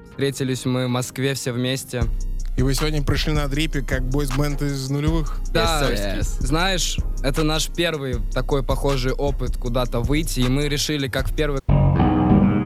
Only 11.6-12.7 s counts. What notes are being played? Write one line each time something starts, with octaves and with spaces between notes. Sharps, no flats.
F#1
B1 E2
G1 C3 G3 A#3
G#2